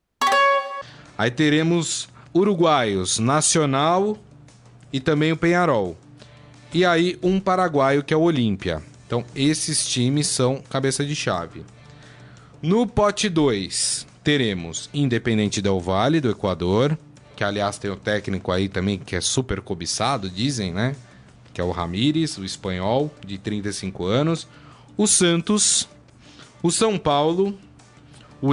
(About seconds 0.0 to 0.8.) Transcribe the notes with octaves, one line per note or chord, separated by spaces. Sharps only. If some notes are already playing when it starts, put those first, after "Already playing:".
C#5
G4
C#5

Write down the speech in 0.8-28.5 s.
Aí teremos uruguaios, Nacional e também o Penharol. E aí um paraguaio que é o Olímpia. Então, esses times são cabeça de chave. No pote 2, teremos Independente Del Vale, do Equador, que aliás tem o técnico aí também que é super cobiçado, dizem, né? Que é o Ramires, o espanhol, de 35 anos. O Santos, o São Paulo, o